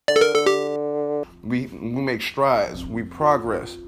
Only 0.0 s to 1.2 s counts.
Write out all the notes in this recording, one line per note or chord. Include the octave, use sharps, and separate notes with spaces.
D3 D5
A4
A#4
D3 A4
G4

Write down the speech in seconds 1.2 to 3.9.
We we make strides. We progress.